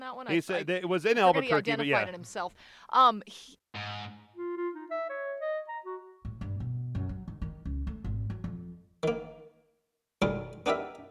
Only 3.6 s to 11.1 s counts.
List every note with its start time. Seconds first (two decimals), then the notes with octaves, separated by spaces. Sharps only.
3.75 G#2
4.36 F4
4.57 F4
4.75 D#4
4.91 E5
5.09 C#5
5.41 D#5
5.68 A#5
5.85 F#4
6.25 A2
6.41 G2
6.60 B2
6.95 F#2
7.09 F#3
7.28 D#3
7.42 D#3
7.65 C#2
7.87 A3
8.04 G#1
8.30 F#3
8.44 F2
9.03 D#3 A#3
10.22 B1 D#3 G3 G#3 A#4 D6
10.66 B3 D4 D#4 G4 A#4 E5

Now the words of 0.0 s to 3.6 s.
that one? he I- said I- it was in Albuquerque, he identified yeah, it himself. Um, he,